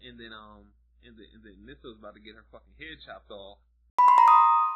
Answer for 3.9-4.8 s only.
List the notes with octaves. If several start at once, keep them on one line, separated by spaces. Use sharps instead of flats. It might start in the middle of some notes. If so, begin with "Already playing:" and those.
B5
C6
A#5
D#6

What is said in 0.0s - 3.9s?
And then um and then and then Nyssa was about to get her fucking head chopped off,